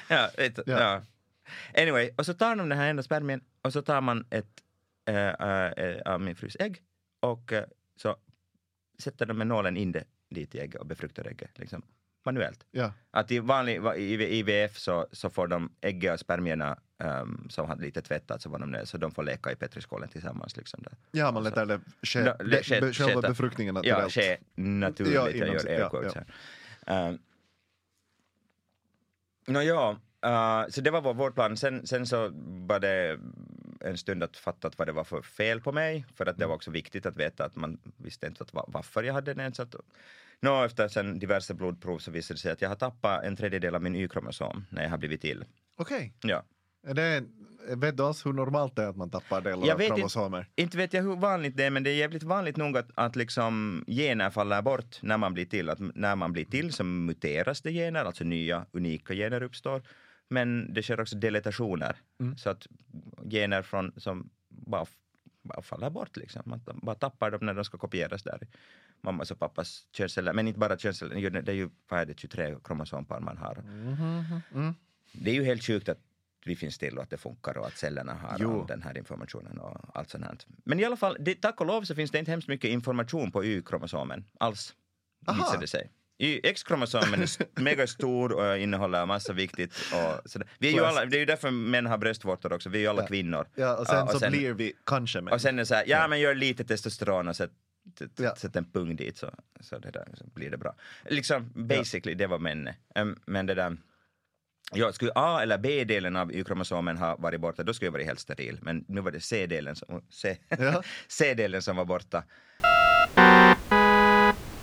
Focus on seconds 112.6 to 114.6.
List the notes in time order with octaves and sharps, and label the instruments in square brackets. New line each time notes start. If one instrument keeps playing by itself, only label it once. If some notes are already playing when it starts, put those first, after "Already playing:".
[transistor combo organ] E5 F5
F#3 B3 G4 A#4 C5 A5
G#3 B4